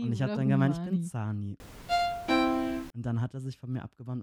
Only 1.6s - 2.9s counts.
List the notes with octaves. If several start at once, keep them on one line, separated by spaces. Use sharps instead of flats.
F5
C4 E4 G5